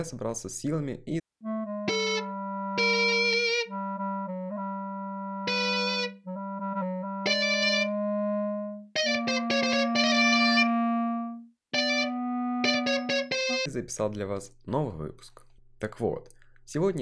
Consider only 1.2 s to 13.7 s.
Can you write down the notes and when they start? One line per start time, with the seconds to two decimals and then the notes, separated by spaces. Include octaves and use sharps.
1.44 A3
1.66 G#3
1.89 G3 A4
2.78 A#4
3.68 G3
3.98 G3
4.28 F#3
4.51 G#3
4.57 G3
5.48 B4
6.27 F#3
6.36 G3
6.60 G3
6.75 G3
6.82 F#3
7.04 G3
7.27 G#3 D5
8.96 D#5
9.06 A#3 D5
9.28 C5
9.51 C#5
9.63 C5
9.73 C#5
9.96 D5
10.04 D#5
10.12 D5
11.74 B3 D5
12.65 D5
12.87 C#5
13.10 C#5
13.32 C5
13.49 B3